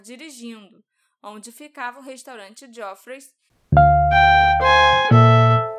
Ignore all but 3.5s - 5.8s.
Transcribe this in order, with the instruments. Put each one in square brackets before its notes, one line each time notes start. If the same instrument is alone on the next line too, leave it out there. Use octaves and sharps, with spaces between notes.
[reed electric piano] D2 F5
[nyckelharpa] G5
C5 G#5
[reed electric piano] A#2 [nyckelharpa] A4 E5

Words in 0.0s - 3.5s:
dirigindo, onde ficava o restaurante Joffrey's,